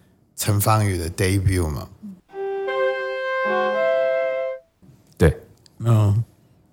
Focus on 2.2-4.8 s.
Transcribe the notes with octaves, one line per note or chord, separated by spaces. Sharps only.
G4
C5
G#3 F#4
E5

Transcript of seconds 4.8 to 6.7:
对，嗯，